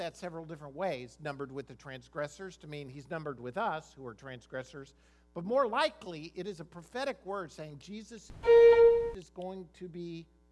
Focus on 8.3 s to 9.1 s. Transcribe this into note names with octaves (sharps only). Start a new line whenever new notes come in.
A#4